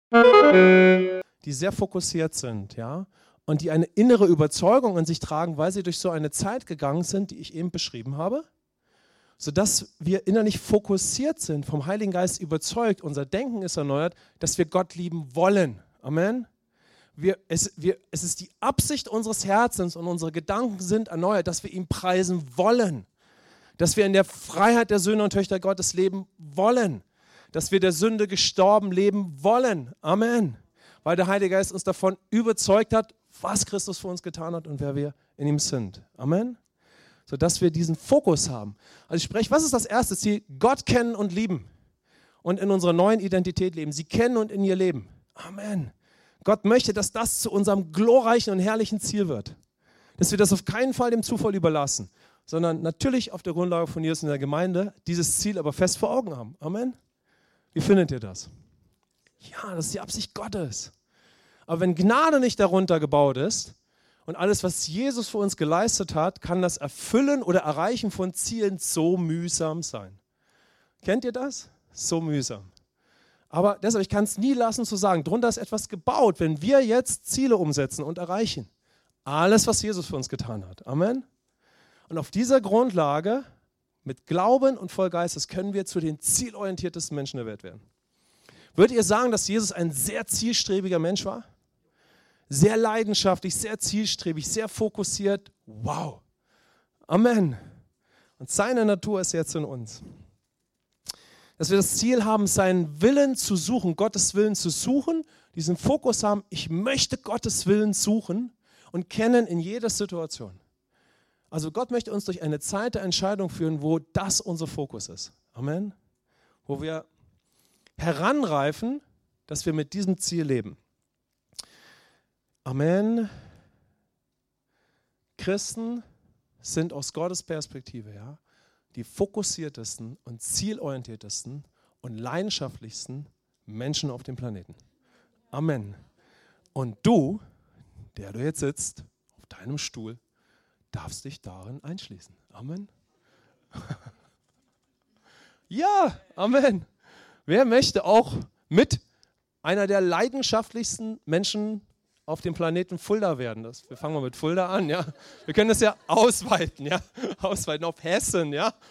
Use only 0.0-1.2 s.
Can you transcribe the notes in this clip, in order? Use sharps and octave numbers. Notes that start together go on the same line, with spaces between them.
A#3
B4
G#4
D4
F#3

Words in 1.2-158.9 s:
die sehr fokussiert sind, ja, und die eine innere Überzeugung in sich tragen, weil sie durch so eine Zeit gegangen sind, die ich eben beschrieben habe, sodass wir innerlich fokussiert sind, vom Heiligen Geist überzeugt, unser Denken ist erneuert, dass wir Gott lieben wollen. Amen. Wir, es, wir, es ist die Absicht unseres Herzens und unsere Gedanken sind erneuert, dass wir ihn preisen wollen. Dass wir in der Freiheit der Söhne und Töchter Gottes leben wollen. Dass wir der Sünde gestorben leben wollen. Amen. Weil der Heilige Geist uns davon überzeugt hat, was Christus für uns getan hat und wer wir in ihm sind. Amen. Sodass wir diesen Fokus haben. Also ich spreche, was ist das erste Ziel? Gott kennen und lieben. Und in unserer neuen Identität leben. Sie kennen und in ihr leben. Amen. Gott möchte, dass das zu unserem glorreichen und herrlichen Ziel wird. Dass wir das auf keinen Fall dem Zufall überlassen, sondern natürlich auf der Grundlage von Jesus in der Gemeinde dieses Ziel aber fest vor Augen haben. Amen. Wie findet ihr das? Ja, das ist die Absicht Gottes. Aber wenn Gnade nicht darunter gebaut ist und alles, was Jesus für uns geleistet hat, kann das Erfüllen oder Erreichen von Zielen so mühsam sein. Kennt ihr das? So mühsam. Aber deshalb, ich kann es nie lassen zu sagen, drunter ist etwas gebaut, wenn wir jetzt Ziele umsetzen und erreichen. Alles, was Jesus für uns getan hat. Amen. Und auf dieser Grundlage, mit Glauben und voll Geistes, können wir zu den zielorientiertesten Menschen der Welt werden. Würdet ihr sagen, dass Jesus ein sehr zielstrebiger Mensch war? Sehr leidenschaftlich, sehr zielstrebig, sehr fokussiert. Wow. Amen. Und seine Natur ist jetzt in uns. Dass wir das Ziel haben, seinen Willen zu suchen, Gottes Willen zu suchen, diesen Fokus haben, ich möchte Gottes Willen suchen und kennen in jeder Situation. Also Gott möchte uns durch eine Zeit der Entscheidung führen, wo das unser Fokus ist. Amen. Wo wir heranreifen, dass wir mit diesem Ziel leben. Amen. Christen sind aus Gottes Perspektive ja, die fokussiertesten und zielorientiertesten und leidenschaftlichsten Menschen auf dem Planeten. Amen. Und du, der du jetzt sitzt, auf deinem Stuhl, darfst dich darin einschließen. Amen. ja, Amen. Wer möchte auch mit einer der leidenschaftlichsten Menschen auf dem Planeten Fulda werden. Das, wir fangen mal mit Fulda an, ja. Wir können das ja ausweiten, ja. Ausweiten auf Hessen, ja.